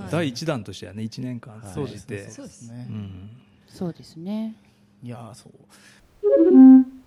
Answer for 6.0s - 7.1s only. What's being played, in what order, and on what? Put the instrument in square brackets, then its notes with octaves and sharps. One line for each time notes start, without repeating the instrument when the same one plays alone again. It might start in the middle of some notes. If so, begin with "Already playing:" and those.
[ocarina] G#4
C#5
E4
F#4
C4